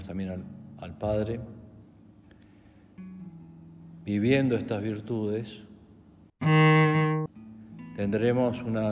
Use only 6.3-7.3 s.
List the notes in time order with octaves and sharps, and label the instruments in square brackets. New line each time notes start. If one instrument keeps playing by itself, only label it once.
[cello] D#3